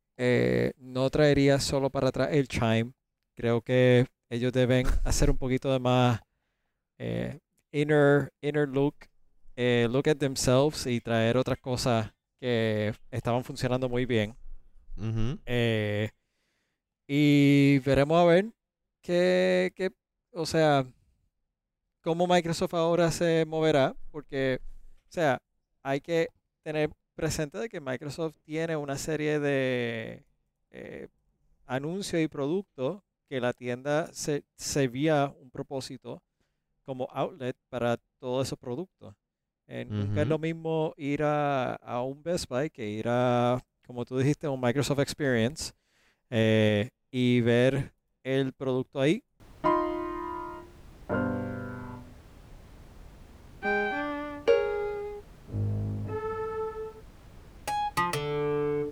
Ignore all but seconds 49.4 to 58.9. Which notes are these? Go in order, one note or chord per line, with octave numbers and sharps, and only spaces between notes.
D#4 F4 B5 C6
G2 B2 B3 C5 F6
G#3 G5
D4
G#4 A#4 C#5
G#1
A4
G#5
F3
D3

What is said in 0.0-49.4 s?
eh, no traería solo para atrás el Chime. Creo que ellos deben hacer un poquito de más eh, inner, inner look, eh, look at themselves y traer otras cosas que estaban funcionando muy bien. Eh, y veremos a ver qué, qué- o sea, cómo Microsoft ahora se moverá, porque, o sea, hay que tener presente de que Microsoft tiene una serie de eh, anuncios y productos que la tienda se servía un propósito como outlet para todos esos productos. Eh, Nunca es lo mismo ir a, a un Best Buy que ir a, como tú dijiste, un Microsoft Experience eh, y ver el producto ahí